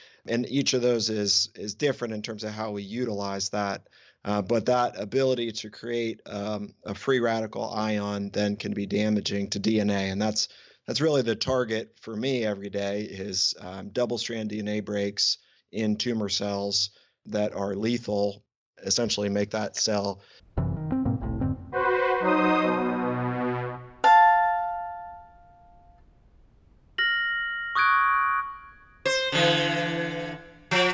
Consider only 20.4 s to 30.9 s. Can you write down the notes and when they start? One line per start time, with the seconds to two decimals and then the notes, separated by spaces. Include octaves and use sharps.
20.57 G1 F#2 C3 E3
20.77 D#3
20.92 C4
21.05 G#2 B2 A#3 C4
21.21 F#1 C2 A2
21.41 F2 G#2 D3 C4
21.72 F#4 B4 C5
22.20 F#3 D#4 C5 D#6
22.63 B2
24.04 F5 A5
26.98 F6 A#6 F#7
27.75 C#6 D#6 F#6 G#6 D7
29.05 C5
29.32 D3 E3
30.71 F3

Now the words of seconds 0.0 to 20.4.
And each of those is is different in terms of how we utilize that. Uh, but that ability to create um, a free radical ion then can be damaging to DNA, and that's that's really the target for me every day is um, double strand DNA breaks in tumor cells that are lethal, essentially make that cell